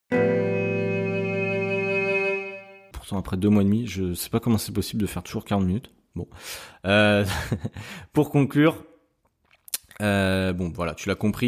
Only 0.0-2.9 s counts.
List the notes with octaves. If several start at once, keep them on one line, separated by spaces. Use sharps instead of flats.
A2 F3 G3 B3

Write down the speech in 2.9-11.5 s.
Pourtant, après deux mois et demi, je sais pas comment c'est possible de faire toujours 40 minutes. Bon. Euh, pour conclure, euh, bon voilà, tu l'as compris.